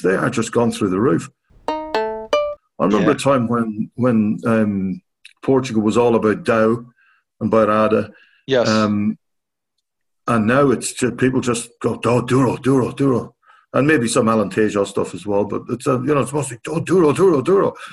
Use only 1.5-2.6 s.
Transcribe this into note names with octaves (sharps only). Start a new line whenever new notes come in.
D#4
A3
D5